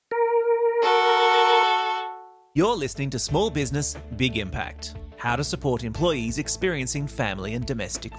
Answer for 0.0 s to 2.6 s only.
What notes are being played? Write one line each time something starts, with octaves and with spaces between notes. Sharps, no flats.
A#4
F#4 A4